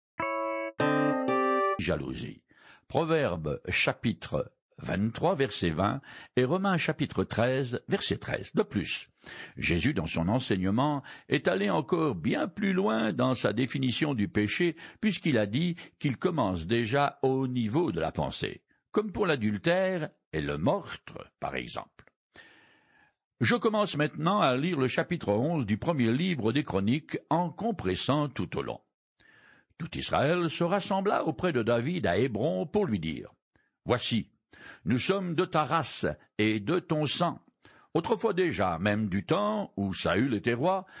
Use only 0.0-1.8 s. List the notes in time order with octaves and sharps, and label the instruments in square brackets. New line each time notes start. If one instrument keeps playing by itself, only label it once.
[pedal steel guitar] E4 C#5
[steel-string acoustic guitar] D3 [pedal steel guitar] C4 [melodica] D#5
[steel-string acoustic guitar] G4 [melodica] D5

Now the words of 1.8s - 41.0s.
jalousie. Proverbe chapitre 23 verset 20 et Romains chapitre 13 verset 13. De plus, Jésus dans son enseignement est allé encore bien plus loin dans sa définition du péché puisqu'il a dit qu'il commence déjà au niveau de la pensée. Comme pour l'adultère, et le meurtre, par exemple. Je commence maintenant à lire le chapitre onze du premier livre des Chroniques en compressant tout au long. Tout Israël se rassembla auprès de David à Hébron pour lui dire, Voici, nous sommes de ta race et de ton sang. Autrefois déjà, même du temps où Saül était roi,